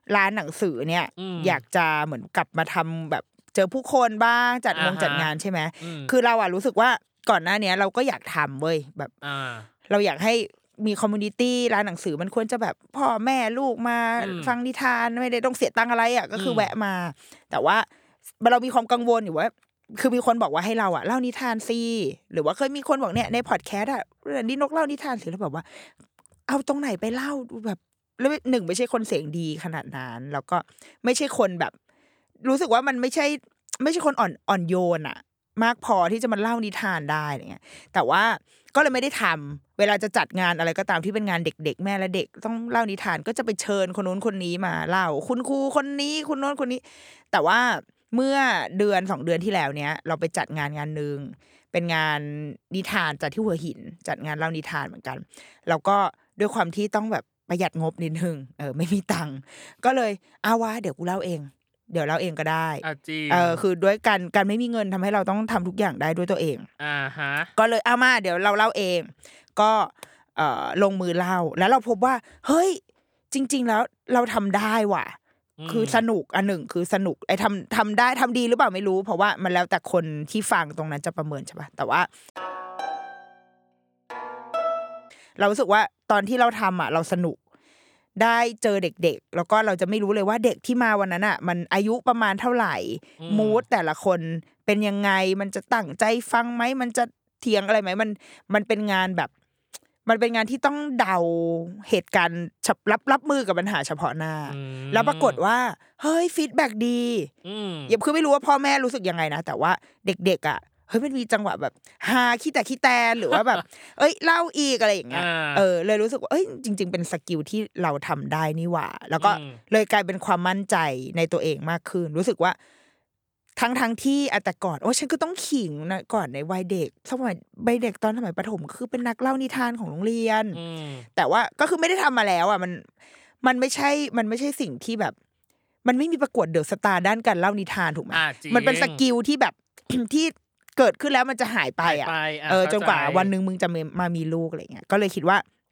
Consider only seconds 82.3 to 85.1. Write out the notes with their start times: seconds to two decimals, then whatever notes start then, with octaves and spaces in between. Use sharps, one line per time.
82.36 B2 F#3
82.79 G5
84.10 B2 A#3
84.54 E5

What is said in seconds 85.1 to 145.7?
เรารู้สึกว่าตอนที่เราทำอะ เราสนุกได้เจอเด็กๆ แล้วก็เราจะไม่รู้เลยว่าเด็กที่มาวันนั้นอะ มันอายุประมาณเท่าไหร่มูดแต่ละคนเป็นยังไงมันจะตั้งใจฟังไหมมันจะเถียงอะไรไหมมันมันเป็นงานแบบมันเป็นงานที่ต้องเดาเหตุการณ์ฉับรับรับมือกับปัญหาเฉพาะหน้าอืมแล้วปรากฏว่าเฮ้ยฟีดแบ็ดีอืมอย่าคือไม่รู้ว่าพ่อแม่รู้สึกยังไงนะแต่ว่าเด็กๆอะเฮ้ยมันมีจังหวะแบบฮาขี้แตกขี้แตนหรือว่าแบบ เอ้ยเล่าอีกอะไรอย่างเงี้ยอ่าเออเลยรู้สึกว่าเอ้ยจริง ๆ เป็น skill ที่เราทำได้นี่หว่า แล้วก็อืมเลยกลายเป็นความมั่นใจ ในตัวเองมากขึ้น รู้สึกว่าทั้งทั้งๆที่อะแต่ก่อนโอ้ฉันก็ต้องขิงนะก่อนในวัยเด็กสมัยวัยเด็กตอนสมัยประถมคือเป็นนักเล่านิทานของโรงเรียนอืมแต่ว่าก็คือไม่ได้ทำมาแล้ว อะมันมันไม่ใช่มันไม่ใช่สิ่งที่แบบ มันไม่มีประกวดเดอะสตาร์ด้านการเล่านิทานถูกไหมอ่าจริงมันเป็น skill ที่แบบ ที่เกิดขึ้นแล้วมันจะหายไปอะหายไปอะเออจนกว่าเข้าใจวันหนึ่งมึงจะมามามีลูกอะไรเงี้ยก็เลยคิดว่า